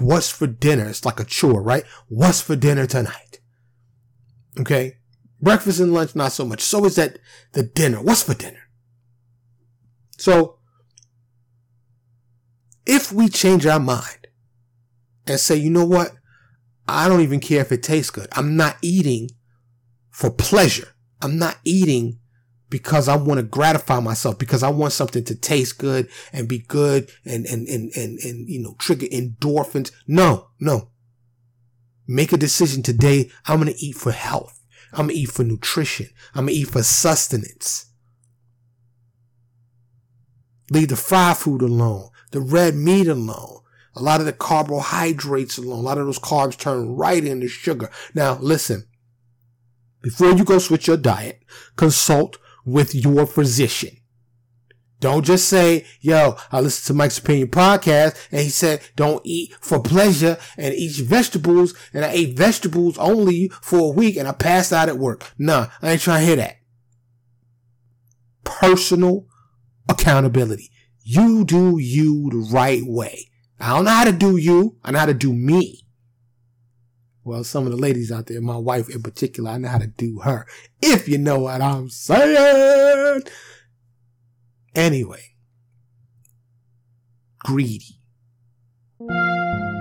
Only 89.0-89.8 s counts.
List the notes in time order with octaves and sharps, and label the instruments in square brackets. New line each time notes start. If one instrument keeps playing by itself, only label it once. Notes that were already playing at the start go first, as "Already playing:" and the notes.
Already playing: [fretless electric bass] A#3
[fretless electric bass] F3 [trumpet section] F5
[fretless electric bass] G#2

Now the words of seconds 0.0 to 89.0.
what's for dinner? It's like a chore, right? What's for dinner tonight? Okay. Breakfast and lunch, not so much. So is that the dinner. What's for dinner? So, if we change our mind and say, you know what? I don't even care if it tastes good. I'm not eating for pleasure. I'm not eating because I want to gratify myself, because I want something to taste good and be good and, and, and, and, and, you know, trigger endorphins. No, no. Make a decision today. I'm going to eat for health. I'm going to eat for nutrition. I'm going to eat for sustenance. Leave the fried food alone, the red meat alone, a lot of the carbohydrates alone. A lot of those carbs turn right into sugar. Now, listen, before you go switch your diet, consult with your physician. Don't just say, yo, I listened to Mike's Opinion podcast and he said, don't eat for pleasure and eat vegetables. And I ate vegetables only for a week and I passed out at work. Nah, I ain't trying to hear that. Personal accountability. You do you the right way. I don't know how to do you. I know how to do me. Well, some of the ladies out there, my wife in particular, I know how to do her. If you know what I'm saying. Anyway. Greedy.